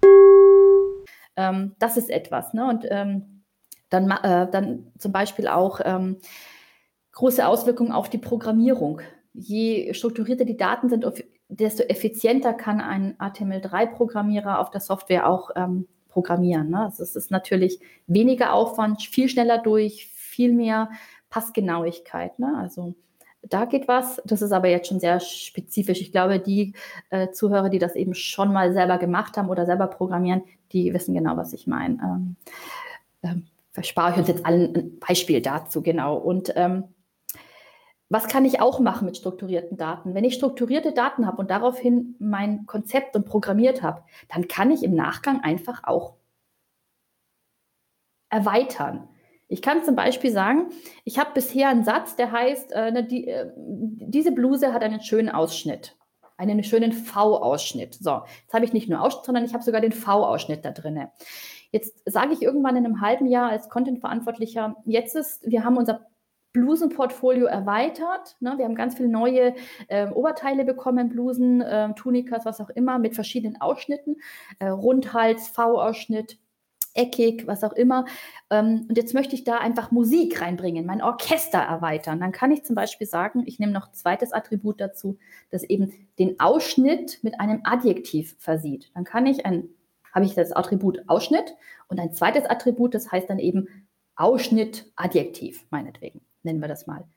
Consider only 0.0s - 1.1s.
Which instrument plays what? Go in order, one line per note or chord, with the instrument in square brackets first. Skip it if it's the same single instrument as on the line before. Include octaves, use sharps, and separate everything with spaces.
[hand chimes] G4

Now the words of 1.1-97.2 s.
Ähm, das ist etwas. Ne? Und ähm, dann, äh, dann zum Beispiel auch ähm, große Auswirkungen auf die Programmierung. Je strukturierter die Daten sind, desto effizienter kann ein HTML3-Programmierer auf der Software auch ähm, programmieren. Ne? Also es ist natürlich weniger Aufwand, viel schneller durch, viel mehr Passgenauigkeit. Ne? Also da geht was. Das ist aber jetzt schon sehr spezifisch. Ich glaube, die äh, Zuhörer, die das eben schon mal selber gemacht haben oder selber programmieren, die wissen genau, was ich meine. Ähm, ähm, verspare ich uns jetzt allen ein Beispiel dazu, genau. Und ähm, was kann ich auch machen mit strukturierten Daten? Wenn ich strukturierte Daten habe und daraufhin mein Konzept und programmiert habe, dann kann ich im Nachgang einfach auch erweitern. Ich kann zum Beispiel sagen, ich habe bisher einen Satz, der heißt, äh, ne, die, äh, diese Bluse hat einen schönen Ausschnitt, einen schönen V-Ausschnitt. So, jetzt habe ich nicht nur Ausschnitt, sondern ich habe sogar den V-Ausschnitt da drin. Jetzt sage ich irgendwann in einem halben Jahr als Content-Verantwortlicher, jetzt ist, wir haben unser Blusenportfolio erweitert. Ne? Wir haben ganz viele neue äh, Oberteile bekommen, Blusen, äh, Tunikas, was auch immer, mit verschiedenen Ausschnitten. Äh, Rundhals, V-Ausschnitt, eckig, was auch immer. Ähm, und jetzt möchte ich da einfach Musik reinbringen, mein Orchester erweitern. Dann kann ich zum Beispiel sagen, ich nehme noch ein zweites Attribut dazu, das eben den Ausschnitt mit einem Adjektiv versieht. Dann kann ich ein, habe ich das Attribut Ausschnitt und ein zweites Attribut, das heißt dann eben Ausschnitt Adjektiv, meinetwegen, nennen wir das mal.